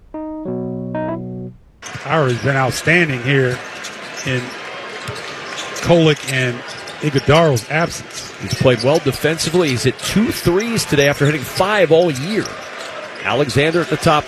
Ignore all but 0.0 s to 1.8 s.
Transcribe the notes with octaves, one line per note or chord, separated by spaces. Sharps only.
D#4
B2 F#3
D#4
E4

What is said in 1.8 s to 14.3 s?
Lowery's been outstanding here in Kolek and Ighodaro's absence. He's played well defensively. He's hit two threes today after hitting five all year. Alexander at the top